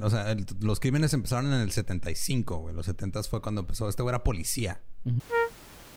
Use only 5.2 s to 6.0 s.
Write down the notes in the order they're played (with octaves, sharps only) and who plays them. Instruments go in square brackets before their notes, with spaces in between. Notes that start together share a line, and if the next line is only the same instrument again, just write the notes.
[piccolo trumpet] A#4